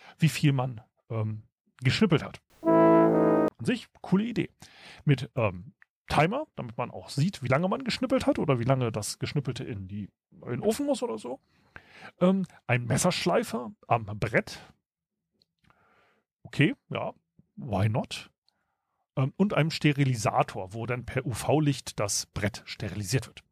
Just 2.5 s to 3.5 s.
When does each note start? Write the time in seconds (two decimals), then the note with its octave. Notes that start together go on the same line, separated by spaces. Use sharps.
2.64 A1 A2 E3 E4
3.12 D#4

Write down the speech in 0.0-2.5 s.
wie viel man ähm, geschnippelt hat.